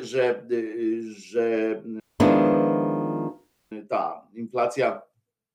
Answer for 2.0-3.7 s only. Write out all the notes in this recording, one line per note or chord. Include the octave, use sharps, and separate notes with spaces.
D#3 F3 G#3 B3 D4 E4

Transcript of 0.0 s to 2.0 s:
że, że